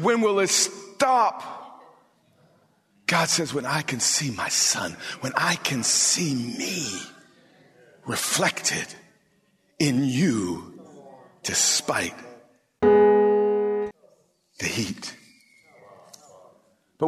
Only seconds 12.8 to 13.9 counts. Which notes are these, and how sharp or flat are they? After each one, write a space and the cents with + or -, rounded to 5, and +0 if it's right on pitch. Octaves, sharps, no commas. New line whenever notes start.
G#3 +0 B3 +0